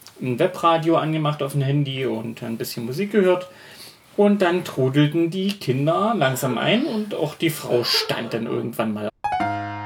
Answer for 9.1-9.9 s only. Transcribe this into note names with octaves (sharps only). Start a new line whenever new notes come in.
G#5
F#5
G#2 F5